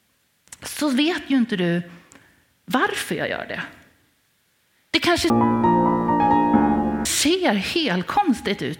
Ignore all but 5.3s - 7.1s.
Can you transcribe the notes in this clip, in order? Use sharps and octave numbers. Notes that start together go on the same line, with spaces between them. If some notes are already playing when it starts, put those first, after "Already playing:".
Already playing: A#1 A#2 G#5 D6
B5
F3 A#5
B5
D4 A#5
G#5
A#5
D2